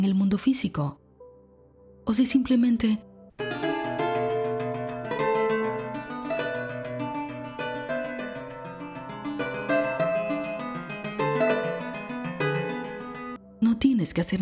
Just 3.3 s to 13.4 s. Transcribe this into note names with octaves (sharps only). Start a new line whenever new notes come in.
B2 G#4
D4 F4
E4 G#4
D4
B2
B2 F4 A4
B2
B2
B2
B2
B2
B2
A3
B4
A3 A4 C5
A3
A3
B2
B2
D4
B3
D4
E5
B2 B4 D5
B2
B2
B2
D4
D4
B2
D4
B2 B4 D5
D4
B3 C5 E5
B3
G#3 B4 D5
C3
C3
F3
D4
C3
G#3
D4
C3 B4 D5
G#3
D4 C5 E5
C3
F3 C5 E5
G#3
D4
G#3
B3
F3
G#3
G#3
D3 A4 C5
B3
E5
G#3 B4 D5
F3
B3
G#3
B3
F3
D3 G#4 B4
F3
B3
G#3
B3
B3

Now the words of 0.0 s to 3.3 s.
el mundo físico. O si simplemente